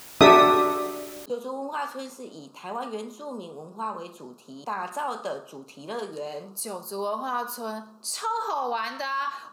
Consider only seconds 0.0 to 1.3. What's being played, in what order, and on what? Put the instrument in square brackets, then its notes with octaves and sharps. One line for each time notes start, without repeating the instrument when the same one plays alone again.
[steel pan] D4 F#4 G4 A4 E5 D#6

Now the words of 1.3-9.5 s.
九族文化村是以台湾原住民文化为主题打造的主题乐园。九族文化村超好玩的啊！